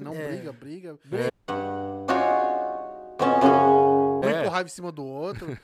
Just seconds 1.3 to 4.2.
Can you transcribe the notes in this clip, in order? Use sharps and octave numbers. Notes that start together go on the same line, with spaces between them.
G2 F#5
D4 D#4 F4 F#4 G#4 C#5
F2 B2 C#4 A5
F#2 C#3 C#4 F#4 G#4